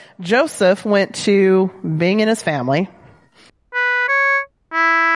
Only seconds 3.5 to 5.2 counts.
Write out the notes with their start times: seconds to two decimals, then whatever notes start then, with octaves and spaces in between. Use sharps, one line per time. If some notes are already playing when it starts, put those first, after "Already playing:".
3.74 B4
4.08 C#5
4.74 E4